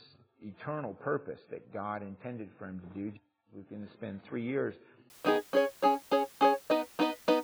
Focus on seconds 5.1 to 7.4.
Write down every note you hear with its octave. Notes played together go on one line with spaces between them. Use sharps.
D#3 B3 D#4 G#4
C#4 G#4 C#5
C#4 G#4 C#5
C#4 G#4 C#5
C#4 G#4 C#5
B3 D#4 B4 D#5
B3 D#4 B4 D#5
B3 D#4 B4 D#5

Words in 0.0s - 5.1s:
eternal purpose that God intended for him to do. We're going to spend three years,